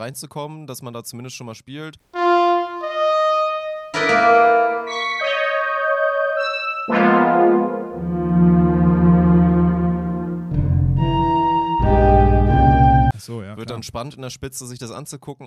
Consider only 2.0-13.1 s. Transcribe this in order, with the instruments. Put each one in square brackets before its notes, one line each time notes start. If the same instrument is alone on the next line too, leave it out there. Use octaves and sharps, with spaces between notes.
[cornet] F4
D#5
[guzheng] E4 A#4 B4 D5 D#5
A#3 D5
[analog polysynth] C#6 B6
C#5 D#5 G6
E6
F3 G#3 A#3 B3 F4
[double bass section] D#2 F3
[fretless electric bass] F1 D3
[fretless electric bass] E3 [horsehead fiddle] A#5
[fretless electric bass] A#1 G2 [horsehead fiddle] G#3 G4
[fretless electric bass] C2 A#2 C#3 [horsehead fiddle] G5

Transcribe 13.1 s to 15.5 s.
Ach so, ja. Wird klar. dann spannend in der Spitze, sich das anzugucken.